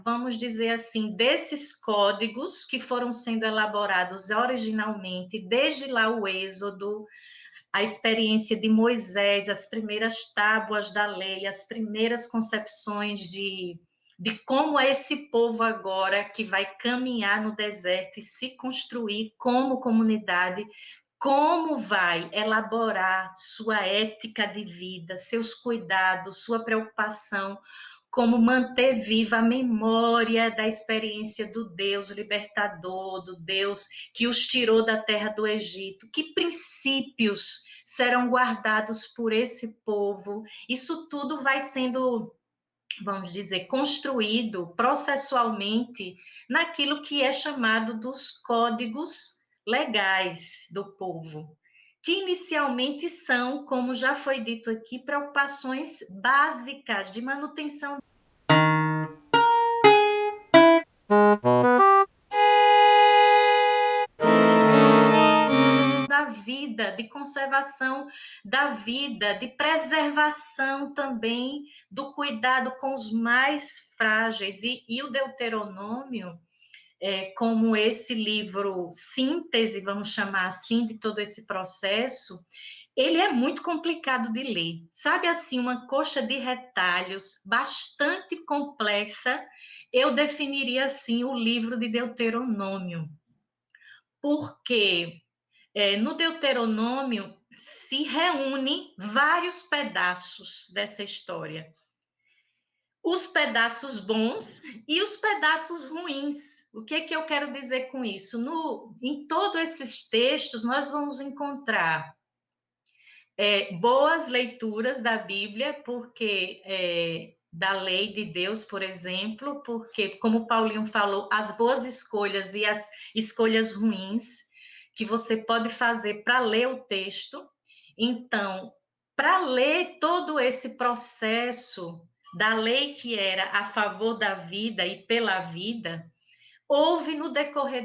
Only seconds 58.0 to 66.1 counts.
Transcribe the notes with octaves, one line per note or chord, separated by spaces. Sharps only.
D#3
A#4
G#4
E4
G#3
B2
B3
G4
G#4 B4
E3 A3 C4 D#4 A#4 D#5
D#3 C#4 D4
D#4 A5
C#3 C4 C#4 D6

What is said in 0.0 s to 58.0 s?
vamos dizer assim, desses códigos que foram sendo elaborados originalmente, desde lá o Êxodo, a experiência de Moisés, as primeiras tábuas da lei, as primeiras concepções de, de como é esse povo agora que vai caminhar no deserto e se construir como comunidade, como vai elaborar sua ética de vida, seus cuidados, sua preocupação, como manter viva a memória da experiência do Deus libertador, do Deus que os tirou da terra do Egito. Que princípios serão guardados por esse povo? Isso tudo vai sendo vamos dizer, construído processualmente naquilo que é chamado dos códigos legais do povo, que inicialmente são, como já foi dito aqui, preocupações básicas de manutenção